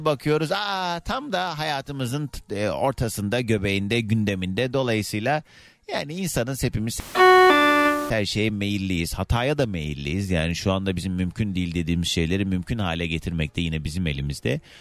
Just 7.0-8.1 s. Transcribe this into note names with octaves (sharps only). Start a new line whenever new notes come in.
F#4
D4